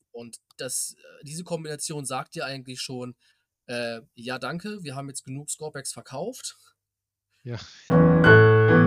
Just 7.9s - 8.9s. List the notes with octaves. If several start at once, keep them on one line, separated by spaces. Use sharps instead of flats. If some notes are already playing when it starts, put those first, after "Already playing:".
Already playing: F#1 E2 E3 C#4
A2 A3 E4 F#6
A2 E3 B3